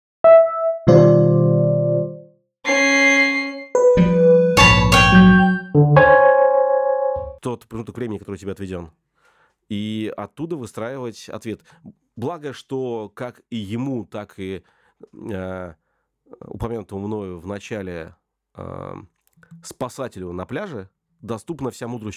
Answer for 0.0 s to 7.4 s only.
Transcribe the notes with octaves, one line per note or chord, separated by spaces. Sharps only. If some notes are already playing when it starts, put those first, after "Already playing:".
E5
B2 D#3 G3 F4 C5 D5
C#4 C7
B4
F3 G3
A#1 G#2 C#5 A5 B5
C#5 G5
F#3 G6
D3
C5 C#5 G#5